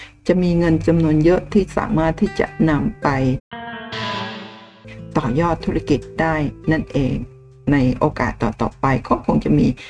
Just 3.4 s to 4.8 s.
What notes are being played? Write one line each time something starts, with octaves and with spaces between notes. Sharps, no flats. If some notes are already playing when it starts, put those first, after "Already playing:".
A#3
A#3
A3
A2 A3
G#3
G3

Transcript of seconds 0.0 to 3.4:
จะมีเงินจำนวนเยอะที่สามารถที่จะนำไป